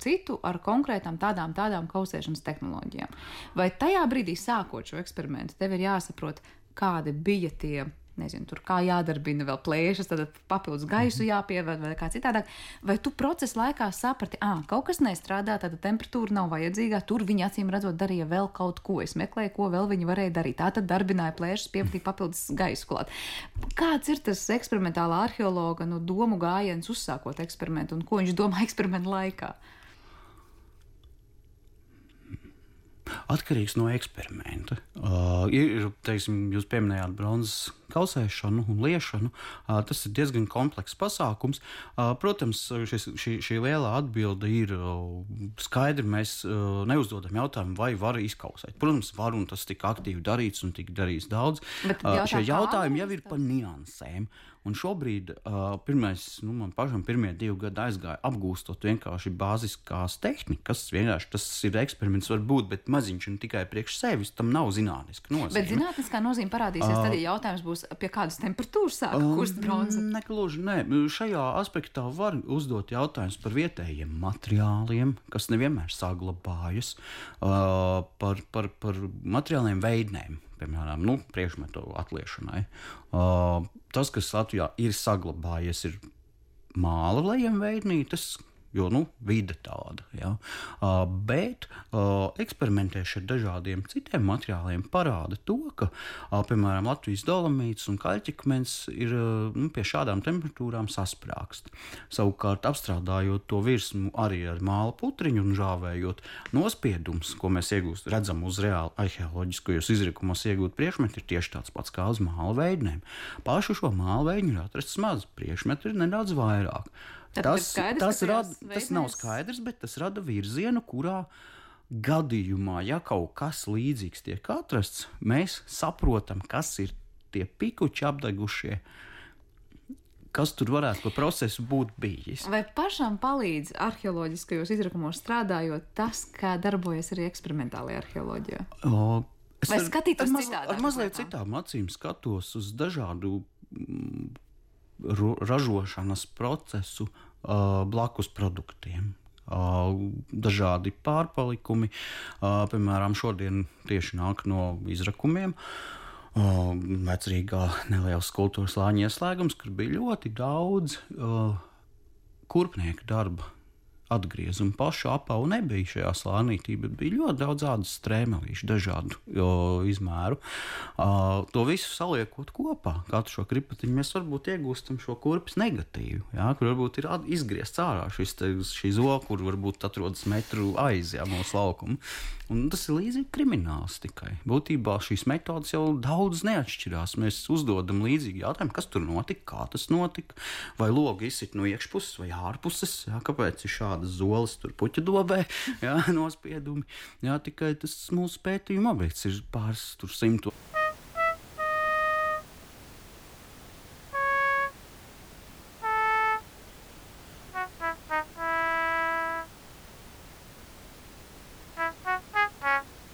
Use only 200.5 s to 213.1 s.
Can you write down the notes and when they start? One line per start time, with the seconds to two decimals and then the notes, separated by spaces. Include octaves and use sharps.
200.75 D#5
201.17 E5
201.60 D#5
204.14 C#5
205.84 A4
207.55 F#4
207.82 E4
208.11 D#4
208.39 E4
211.79 E4
212.06 F#4
212.35 G#4
212.64 C#4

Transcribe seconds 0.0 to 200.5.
citu ar konkrētām tādām, tādām kausēšanas tehnoloģijām. Vai tajā brīdī, sākot šo eksperimentu, tev ir jāsaprot, kādi bija tie nezinu, tur kā jādarbina vēl plēšas, tad papildus gaisu mhm. jāpieved vai kā citādāk. Vai tu procesa laikā saprati, ah, kaut kas nestrādā, tad temperatūra nav vajadzīga, tur viņi acīm redzot darīja vēl kaut ko. Es meklēju, ko vēl viņi varēja darīt. Tā tad darbināja plēšas, pievadīja papildus gaisu klāt. Kāds ir tas eksperimentālā arheologa nu, domu gājiens uzsākot eksperimentu un ko viņš domā eksperimentu laikā? Atkarīgs no eksperimenta. Uh, ir, teiksim, jūs pieminējāt bronzas kausēšanu un liešanu. Tas ir diezgan komplekss pasākums. Protams, šis, šī, šī lielā atbilde ir skaidra. Mēs neuzdodam jautājumu, vai var izkausēt. Protams, var un tas tika aktīvi darīts un tika darīts daudz. Bet uh, šie jautājumi jau ir par niansēm. Un šobrīd, pirmais, nu, man pašam pirmie divi gadi aizgāja apgūstot vienkārši bāziskās tehnikas. Vienkārši tas ir eksperiments, var būt, bet maziņš un tikai priekš sevis. Tam nav zinātniska nozīme. Bet zinātniskā nozīme parādīsies uh, tad, ja jautājums būs, pie kādas temperatūras sāk uh, kust bronza. Nekluži, nē. Šajā aspektā var uzdot jautājumus par vietējiem materiāliem, kas nevienmēr saglabājas, uh, par, par, par materiāliem veidnēm piemēram, nu, priekšmetu atliešanai. Uh, tas, kas Latvijā ir saglabājies, ir māla lejamveidnītes, jo nu, vide tāda. Ja. Uh, bet uh, eksperimentēšana ar dažādiem citiem materiāliem parāda to, ka uh, piemēram Latvijas dolomīts un kaļķikmens ir nu, pie šādām temperatūrām sasprāgst. Savukārt, apstrādājot to virsmu arī ar māla putriņu un žāvējot nospiedumus, ko mēs iegūst, redzam uz reāli arheoloģiskajos izrakumos iegūt priekšmetu, ir tieši tāds pats kā uz māla veidnēm. Pašu šo māla veidņu ir atrasts maz, priekšmetu ir nedaudz vairāk. Tad tas, skaidrs, tas, rada, tas nav skaidrs, bet tas rada virzienu, kurā gadījumā, ja kaut kas līdzīgs tiek atrasts, mēs saprotam, kas ir tie pikuči apdegušie, kas tur varētu par procesu būt bijis. Vai pašam palīdz arheoloģiskajos izrakumos strādājot tas, kā darbojas arī eksperimentālajā arheoloģijā? O, Es Vai skatītos ar, maz, citādāk ar mazliet uz citām acīm skatos uz dažādu mm, ražošanas procesu blakus produktiem. Dažādi pārpalikumi, piemēram, šodien tieši nāk no izrakumiem. Vecrīgā neliels kultūras lāņa ieslēgums, kur bija ļoti daudz kurpnieku darba atgriezumu. Pašu apavu nebija šajā slānītī, bet bija ļoti daudz tādu strēmelīšu, dažādu izmēru. Uh, to visu saliekot kopā, katru šo kripatiņu, mēs varbūt iegūstam šo kurpes negatīvu, jā, kur varbūt ir izgriezts ārā šis, te, šī zola, kur varbūt atrodas metru aiz jā, mūsu laukuma. Un tas ir līdzīgi krimināls tikai. Būtībā šīs metodas jau daudz neatšķirās. Mēs uzdodam līdzīgi jautājumu, kas tur notika, kā tas notika, vai logi izsit no iekšpuses vai ārpuses, jā, kāpēc ir šādas zoles tur puķa dobē, jā, nospiedumi. Jā, tikai tas mūsu pētījuma objekts ir pāris simtu